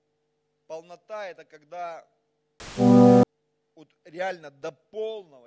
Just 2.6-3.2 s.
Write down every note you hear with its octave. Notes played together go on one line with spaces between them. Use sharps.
B2 G3 B3